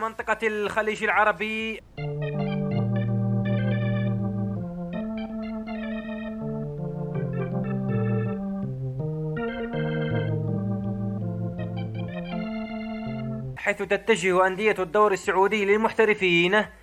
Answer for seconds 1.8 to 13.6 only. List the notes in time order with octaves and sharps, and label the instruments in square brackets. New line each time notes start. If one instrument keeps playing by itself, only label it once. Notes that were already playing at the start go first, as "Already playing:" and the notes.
[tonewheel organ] D3 F5
D#5
G3 F5
G5
A#2 F5
D5
G3
A#2 D5
C5
D5
G3
A2
F3
A3 D#5
G5
A3
F5
A3 F5
D#5
D5
D#5
A3
D3
F3
C3 G4
A4
G4
G3
A4
A#2 A4
G3
C3
D#3
A#3 A#4
C5
A#4
D#3 C5
A2
G3
A2
F3
A2 D#5
G5
F3 G5
D5
D#5
G5
A3 F5
A3
C3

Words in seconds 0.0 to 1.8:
منطقة الخليج العربي